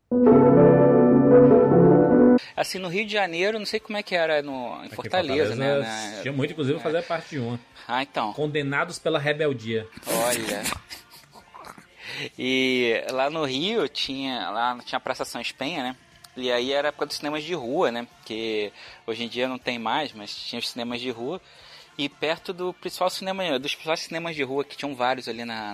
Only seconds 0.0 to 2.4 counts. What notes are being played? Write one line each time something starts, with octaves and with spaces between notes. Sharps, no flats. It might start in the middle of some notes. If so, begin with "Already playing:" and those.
B3
A4
C#3
B4
F3
D5
F#4
B3
C#3
B3 B4
C#3 A4
F3 F#4
D4
B3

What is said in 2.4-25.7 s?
Assim, no Rio de Janeiro, não sei como é que era no, em Aqui em Fortaleza, né? Tinha muito, inclusive, fazer parte de uma. Ah, então. Condenados pela rebeldia. Olha. E lá no Rio tinha lá tinha a Praça São Espenha, né? E aí era a época dos cinemas de rua, né? Que hoje em dia não tem mais, mas tinha os cinemas de rua. E perto do principal cinema, dos principais cinemas de rua, que tinham vários ali na,